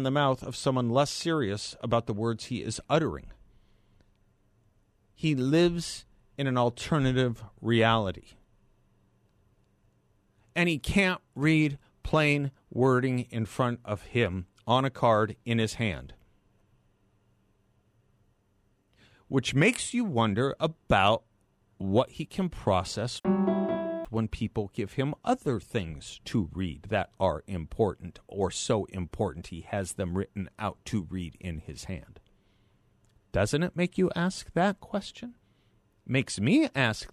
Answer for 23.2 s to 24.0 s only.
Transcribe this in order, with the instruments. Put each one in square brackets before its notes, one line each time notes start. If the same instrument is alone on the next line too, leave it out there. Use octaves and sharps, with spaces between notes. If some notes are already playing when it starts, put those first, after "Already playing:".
[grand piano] F#3 [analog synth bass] G3
[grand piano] E4
E4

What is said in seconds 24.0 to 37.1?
when people give him other things to read that are important or so important he has them written out to read in his hand. Doesn't it make you ask that question? Makes me ask